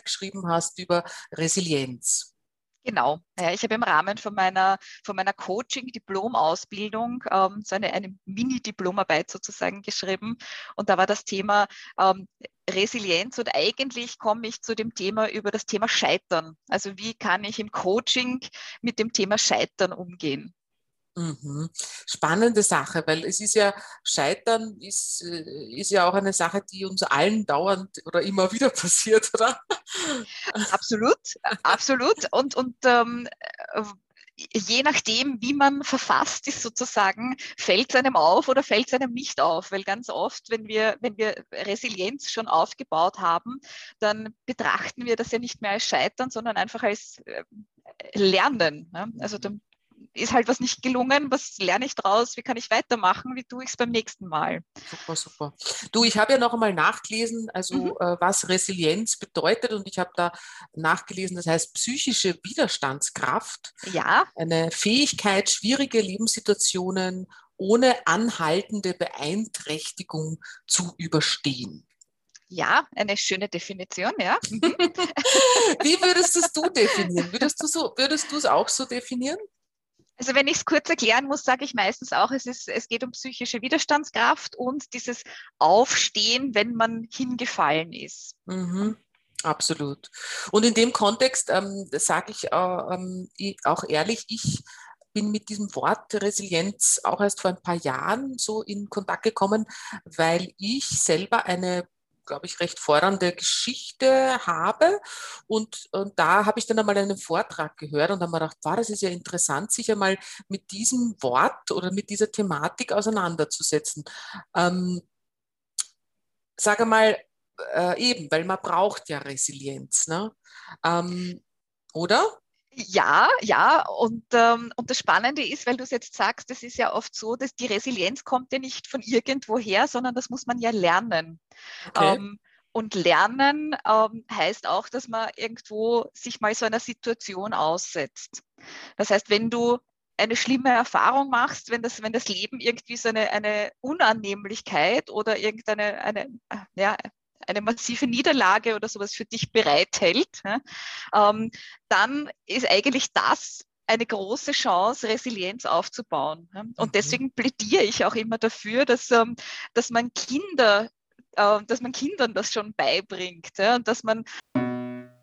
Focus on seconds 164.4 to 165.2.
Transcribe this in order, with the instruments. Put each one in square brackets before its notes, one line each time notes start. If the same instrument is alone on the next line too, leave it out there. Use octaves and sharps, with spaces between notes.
[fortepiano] B2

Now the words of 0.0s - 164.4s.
geschrieben hast über Resilienz. Genau. Ja, ich habe im Rahmen von meiner, von meiner Coaching-Diplom-Ausbildung ähm, so eine, eine Mini-Diplomarbeit sozusagen geschrieben. Und da war das Thema ähm, Resilienz und eigentlich komme ich zu dem Thema über das Thema Scheitern. Also wie kann ich im Coaching mit dem Thema Scheitern umgehen? Mhm. Spannende Sache, weil es ist ja, Scheitern ist, äh, ist ja auch eine Sache, die uns allen dauernd oder immer wieder passiert, oder? Absolut, absolut. Und, und ähm, je nachdem, wie man verfasst ist sozusagen, fällt es einem auf oder fällt es einem nicht auf. Weil ganz oft, wenn wir, wenn wir Resilienz schon aufgebaut haben, dann betrachten wir das ja nicht mehr als Scheitern, sondern einfach als äh, Lernen. Ne? Also dann ist halt was nicht gelungen, was lerne ich draus, wie kann ich weitermachen, wie tue ich es beim nächsten Mal. Super, super. Du, ich habe ja noch einmal nachgelesen, also mhm. äh, was Resilienz bedeutet und ich habe da nachgelesen, das heißt psychische Widerstandskraft. Ja. Eine Fähigkeit, schwierige Lebenssituationen ohne anhaltende Beeinträchtigung zu überstehen. Ja, eine schöne Definition, ja. Mhm. Wie würdest du definieren? Würdest du so, würdest du es auch so definieren? Also wenn ich es kurz erklären muss, sage ich meistens auch, es, ist, es geht um psychische Widerstandskraft und dieses Aufstehen, wenn man hingefallen ist. Mhm. Absolut. Und in dem Kontext ähm, sage ich äh, ähm, auch ehrlich, ich bin mit diesem Wort Resilienz auch erst vor ein paar Jahren so in Kontakt gekommen, weil ich selber eine glaube ich, recht fordernde Geschichte habe. Und, und da habe ich dann einmal einen Vortrag gehört und habe mir gedacht, wow, das ist ja interessant, sich einmal mit diesem Wort oder mit dieser Thematik auseinanderzusetzen. Ähm, sage mal, äh, eben, weil man braucht ja Resilienz, ne? Ähm, oder? Ja, ja, und, ähm, und das Spannende ist, weil du es jetzt sagst, es ist ja oft so, dass die Resilienz kommt ja nicht von irgendwoher, sondern das muss man ja lernen. Okay. Ähm, und lernen ähm, heißt auch, dass man irgendwo sich mal so einer Situation aussetzt. Das heißt, wenn du eine schlimme Erfahrung machst, wenn das, wenn das Leben irgendwie so eine, eine Unannehmlichkeit oder irgendeine eine, ja, eine massive Niederlage oder sowas für dich bereithält, ähm, dann ist eigentlich das eine große Chance, Resilienz aufzubauen. Und mhm. deswegen plädiere ich auch immer dafür, dass, ähm, dass man Kinder äh, dass man Kindern das schon beibringt ja, und dass man